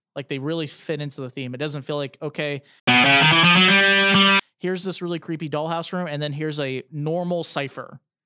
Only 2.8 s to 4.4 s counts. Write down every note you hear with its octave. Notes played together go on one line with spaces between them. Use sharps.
B2
C#3
D#3
E3
F3
F#3
G3
G3